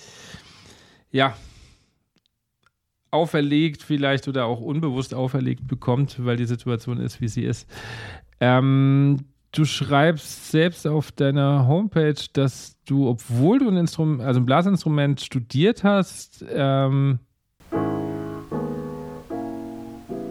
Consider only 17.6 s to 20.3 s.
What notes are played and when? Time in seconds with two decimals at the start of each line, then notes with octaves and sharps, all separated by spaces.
17.72 G#2 D#3 G#3 C#4 E4
18.51 D#2 D#3 G#3 B3
19.30 A#2 A#3 C#4 E4
20.09 C#3 G3 B3 E4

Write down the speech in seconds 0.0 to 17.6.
ja auferlegt vielleicht oder auch unbewusst auferlegt bekommt, weil die Situation ist, wie sie ist. Ähm, du schreibst selbst auf deiner Homepage, dass du, obwohl du ein Instrument, also ein Blasinstrument studiert hast, ähm,